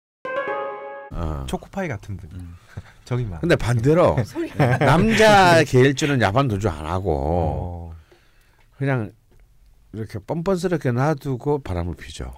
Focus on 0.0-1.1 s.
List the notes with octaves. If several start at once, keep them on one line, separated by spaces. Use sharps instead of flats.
C5
C#5
G#4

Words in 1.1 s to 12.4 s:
어. 초코파이 같은 분. 음. 정이 많. 근데 반대로. 남자 계열주는 야반 도주 안 하고 어. 그냥 이렇게 뻔뻔스럽게 놔두고 바람을 피죠.